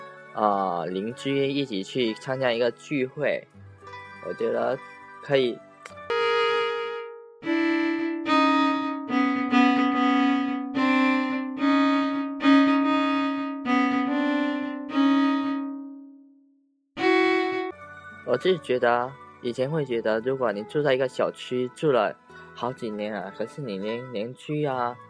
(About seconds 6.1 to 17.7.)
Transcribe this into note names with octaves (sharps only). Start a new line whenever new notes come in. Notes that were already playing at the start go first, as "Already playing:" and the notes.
Already playing: G#4 A#4
D4 E4
C#4 D#4
B3 C#4
B3 C#4
B3 C#4
C4 D4
C#4 D#4
C#4 D#4
C#4 D#4
B3 C#4
C4 D4
C#4 D#4
E4 F#4